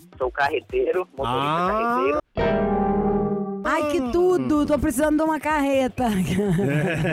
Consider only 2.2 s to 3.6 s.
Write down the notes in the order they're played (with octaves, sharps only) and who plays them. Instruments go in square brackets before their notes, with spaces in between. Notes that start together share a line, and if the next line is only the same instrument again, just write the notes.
[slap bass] D#1 A#2 [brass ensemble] D#3 G#3 [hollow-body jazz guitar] G3 A#4 E5 [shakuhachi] G4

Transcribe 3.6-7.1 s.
Ai, que tudo! Tô precisando de uma carreta.